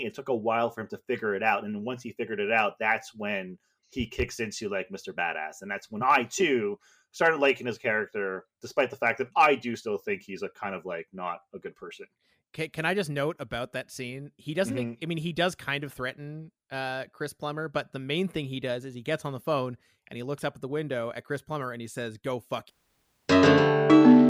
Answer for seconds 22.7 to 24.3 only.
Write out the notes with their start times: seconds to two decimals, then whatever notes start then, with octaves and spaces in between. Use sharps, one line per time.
23.29 F#2 D#5 E5
23.43 D3 F3 A3
23.58 G3
23.90 D#4 E5
24.05 B3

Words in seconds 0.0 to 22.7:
It took a while for him to figure it out, and once he figured it out, that's when he kicks into like Mr. Badass, and that's when I too started liking his character, despite the fact that I do still think he's a kind of like not a good person. Can, can I just note about that scene? He doesn't. Mhm. I mean, he does kind of threaten uh, Chris Plummer, but the main thing he does is he gets on the phone and he looks up at the window at Chris Plummer and he says, "Go fuck